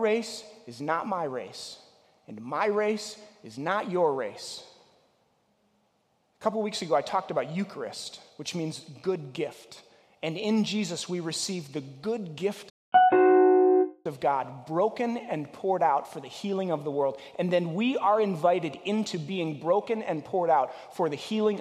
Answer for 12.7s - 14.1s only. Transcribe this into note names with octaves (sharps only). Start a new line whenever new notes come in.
F#5
D#4 F#4 C5 A5